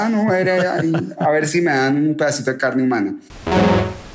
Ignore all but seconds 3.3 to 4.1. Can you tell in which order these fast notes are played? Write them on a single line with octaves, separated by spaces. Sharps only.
E2 F#3 G#2